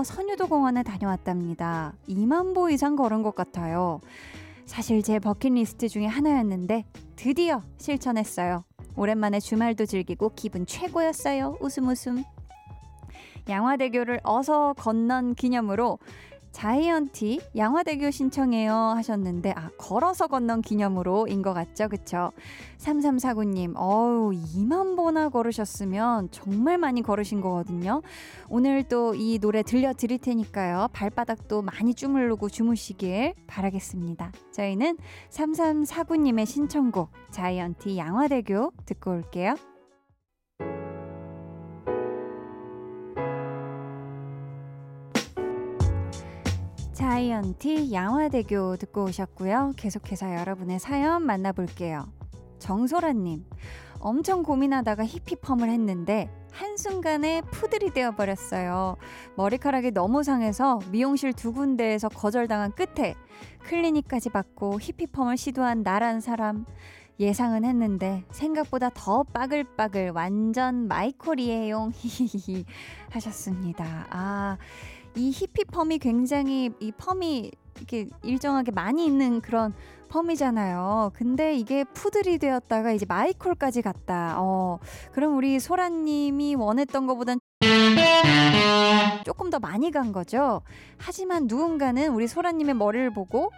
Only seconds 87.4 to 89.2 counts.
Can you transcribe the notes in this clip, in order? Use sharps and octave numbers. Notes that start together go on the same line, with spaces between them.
A3
E4
D3
G#3